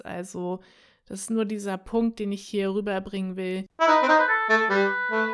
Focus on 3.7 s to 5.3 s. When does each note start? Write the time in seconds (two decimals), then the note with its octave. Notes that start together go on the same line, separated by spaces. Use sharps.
3.81 E4
3.88 D#4 B4
4.03 C4
4.08 D#4 C5
4.19 B4
4.29 A4
4.49 A3 A4
4.70 G3 B4
5.11 A3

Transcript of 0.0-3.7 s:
Also das ist nur dieser Punkt, den ich hier rüberbringen will.